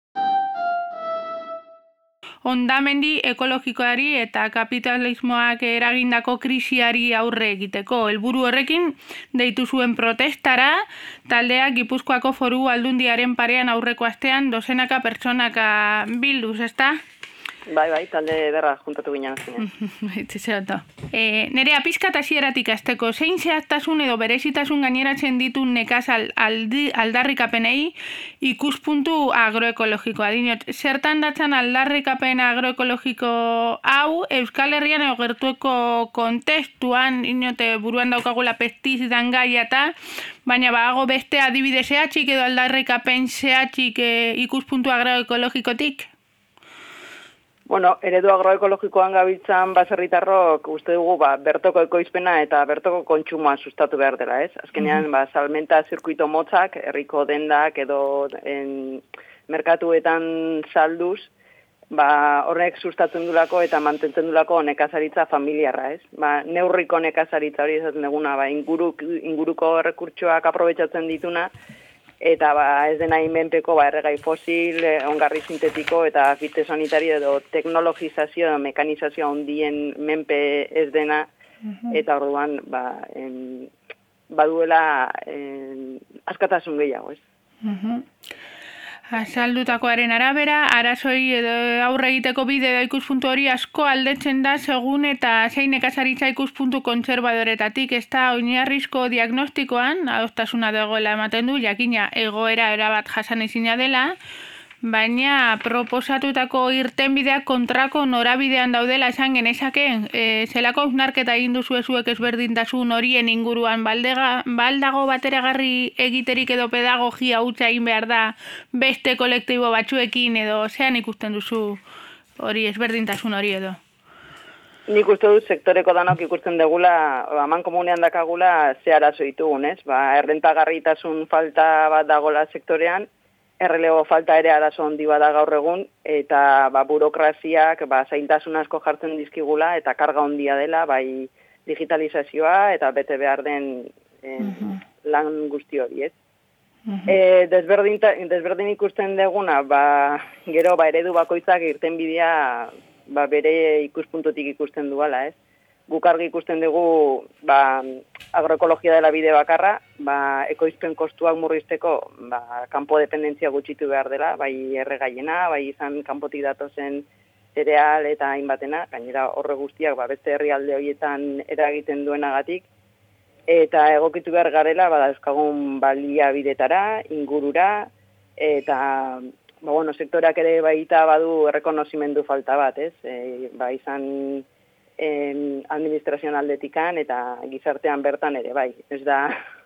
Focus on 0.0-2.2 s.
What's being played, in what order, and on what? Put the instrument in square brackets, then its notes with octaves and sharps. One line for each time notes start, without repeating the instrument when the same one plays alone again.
[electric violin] G5
F5
E5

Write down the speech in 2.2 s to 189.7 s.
ondamendi ekologikoari eta kapitalismoak eragindako krisiari aurre egiteko. Helburu horrekin deitu zuen protestara taldeak Gipuzkoako foru aldundiaren parean aurreko astean dozenaka pertsonaka bilduz, ezta? Bai, bai, talde berra juntatu ginen azkenean. Itzizeoto. E, nerea pizka eta hasieratik azteko, zein zehaztasun edo berezitasun gaineratzen ditu nekaz al, aldi, aldarrikapenei ikuspuntu agroekologikoa. Dinot, zertan datzan aldarrikapen agroekologiko hau Euskal Herrian edo gertueko kontestuan, inote buruan daukagula pestizidan gaia eta baina badago beste adibide zehatzik edo aldarrikapen zehatzik e, ikuspuntu agroekologikotik? Bueno, eredu agroekologikoan gabiltzan baserritarrok uste dugu ba, bertoko ekoizpena eta bertoko kontsumoa sustatu behar dela, ez? Azkenean, ba, salmenta zirkuito motzak, herriko dendak edo en, merkatuetan salduz, ba, horrek sustatzen dulako eta mantentzen dulako nekazaritza familiarra, ez? Ba, neurriko nekazaritza hori esaten duguna, ba, inguruk, inguruko rekurtsoak aprobetsatzen dituna, eta ba, ez dena inmenpeko ba, erregai fosil, eh, ongarri sintetiko eta fitosanitario edo teknologizazio edo mekanizazio handien menpe ez dena, eta orduan ba, en, baduela en, askatasun gehiago, ez? Azaldutakoaren arabera, arazoi edo aurre egiteko bide edo ikuspuntu hori asko aldetzen da segun eta zein nekazaritza ikuspuntu kontserbadoretatik ez da oinarrizko diagnostikoan, adostasuna dagoela ematen du, jakina egoera erabat jasan ezina dela, baina proposatutako irtenbideak kontrako norabidean daudela esan genezake, e, zelako hausnarketa egin duzu zuek ezberdintasun horien inguruan baldega, baldago bateragarri egiterik edo pedagogia hutsa egin behar da beste kolektibo batzuekin edo zean ikusten duzu hori ezberdintasun hori edo. Nik uste dut sektoreko danok ikusten degula, aman komunean dakagula ze arazo ditugun, ez? Ba, errentagarritasun falta bat dagola sektorean, errelego falta ere arazo handi bada gaur egun, eta ba, burokraziak ba, zaintasun asko jartzen dizkigula, eta karga handia dela, bai digitalizazioa, eta bete behar den en, lan guzti hori, ez? E, desberdin, desberdin ikusten deguna, ba, gero ba, eredu bakoitzak irten bidea ba, bere ikuspuntutik ikusten duala, ez? Guk argi ikusten dugu ba, agroekologia dela bide bakarra, ba, ekoizpen kostuak murrizteko ba, kanpo dependentzia gutxitu behar dela, bai erregaiena, bai izan kanpotik datozen zereal eta hainbatena, gainera horre guztiak ba, beste herrialde horietan eragiten duenagatik, eta egokitu behar garela, bada euskagun balia bidetara, ingurura, eta ba, bueno, sektoreak ere baita badu errekonozimendu falta bat, ez? E, ba, izan em, administrazioan aldetikan eta gizartean bertan ere, bai. Ez da,